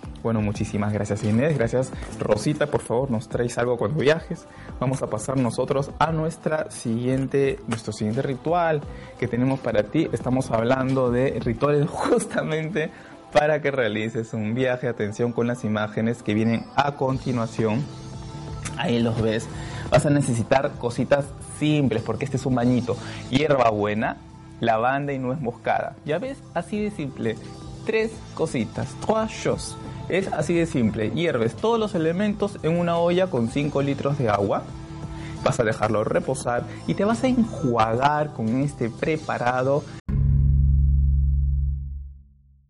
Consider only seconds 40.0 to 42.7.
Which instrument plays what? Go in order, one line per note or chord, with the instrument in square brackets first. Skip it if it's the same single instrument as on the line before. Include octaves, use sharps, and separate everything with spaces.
[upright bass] G1 C#2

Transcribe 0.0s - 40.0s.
Bueno, muchísimas gracias Inés, gracias Rosita, por favor nos traes algo cuando viajes. Vamos a pasar nosotros a nuestra siguiente, nuestro siguiente ritual que tenemos para ti. Estamos hablando de rituales justamente para que realices un viaje. Atención con las imágenes que vienen a continuación. Ahí los ves. Vas a necesitar cositas simples, porque este es un bañito. Hierba buena, lavanda y nuez moscada. Ya ves, así de simple. Tres cositas, trois choses. Es así de simple. Hierves todos los elementos en una olla con 5 litros de agua. Vas a dejarlo reposar y te vas a enjuagar con este preparado